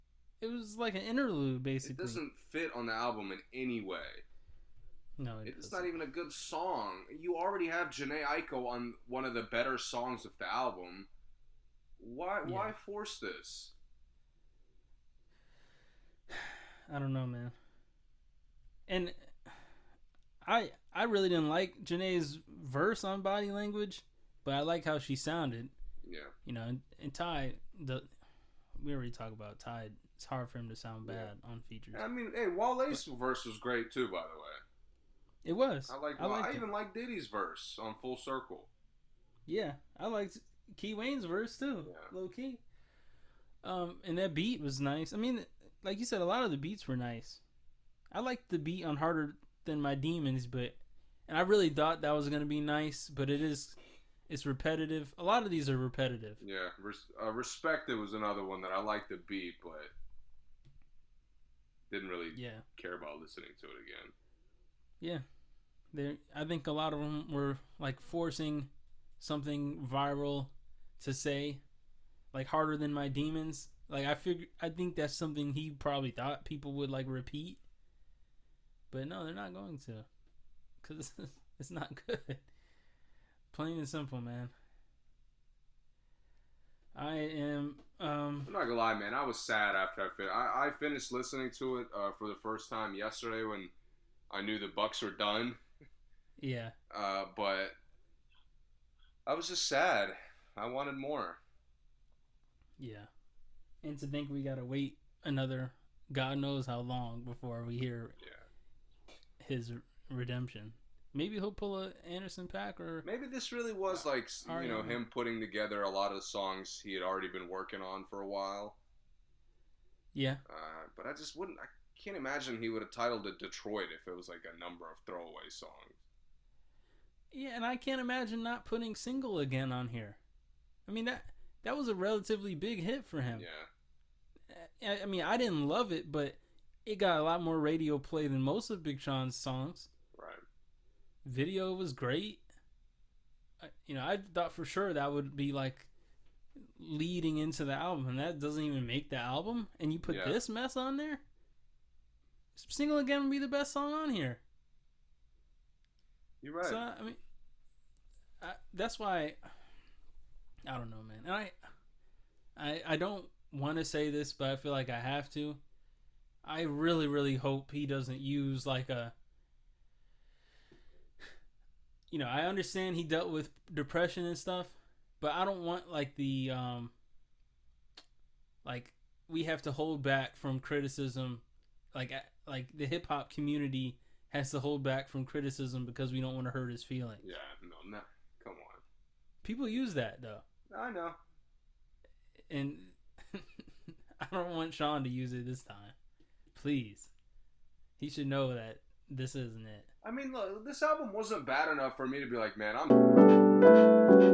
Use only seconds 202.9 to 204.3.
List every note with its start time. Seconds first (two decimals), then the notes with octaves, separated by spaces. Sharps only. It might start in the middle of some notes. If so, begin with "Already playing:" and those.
Already playing: B2 A3 C#4 G4 B4
203.16 G3 B3 D4 A4
203.62 A3 E4 B4
204.08 G3 C#4 F#4 B4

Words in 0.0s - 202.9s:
It was like an interlude basically. It doesn't fit on the album in any way. no, it It's doesn't. not even a good song. You already have Jhené Aiko on one of the better songs of the album. Why why force this? I don't know, man. And I I really didn't like Jhené's verse on body language, but I like how she sounded. Yeah. You know, and, and Ty, the we already talked about Ty. It's hard for him to sound Yeah. bad on features. I mean, hey, Wale's verse was great too, by the way. It was. I like. I I, I even like Diddy's verse on Full Circle. Yeah, I liked Key Wayne's verse too. Yeah. Low key. Um, and that beat was nice. I mean, like you said, a lot of the beats were nice. I liked the beat on Harder Than My Demons, but and I really thought that was gonna be nice, but it is, it's repetitive. A lot of these are repetitive. Yeah, res- uh, Respected was another one that I liked the beat, but didn't really Yeah, care about listening to it again. yeah. There, I think a lot of them were like forcing something viral to say, like Harder Than My Demons. Like I figure, I think that's something he probably thought people would like repeat, but no, they're not going to, cause it's not good. Plain and simple, man. I am. Um. I'm not gonna lie, man. I was sad after I fin- I, I finished listening to it uh, for the first time yesterday when I knew the Bucks were done. Yeah. Uh, but I was just sad. I wanted more. Yeah. And to think we gotta wait another God knows how long before we hear Yeah. his redemption. Maybe he'll pull a Anderson .Paak or Maybe this really was like you know him putting together a lot of songs he had already been working on for a while. yeah. Uh, but I just wouldn't. I can't imagine he would have titled it Detroit if it was like a number of throwaway songs. Yeah, and I can't imagine not putting single again on here. I mean that that was a relatively big hit for him. Yeah. I, I mean, I didn't love it, but it got a lot more radio play than most of Big Sean's songs. Right. Video was great. I, you know, I thought for sure that would be like leading into the album, and that doesn't even make the album. And you put Yeah. this mess on there. Single again would be the best song on here. You're right. So I mean, I, that's why I don't know, man. And I, I, I don't want to say this, but I feel like I have to. I really, really hope he doesn't use like a. You know, I understand he dealt with depression and stuff, but I don't want like the um. Like we have to hold back from criticism, like like the hip hop community has to hold back from criticism because we don't want to hurt his feelings. yeah. No. No. Come on. People use that though, I know. and I don't want Sean to use it this time. Please, he should know that this isn't it. I mean, look, this album wasn't bad enough for me to be like, man, I'm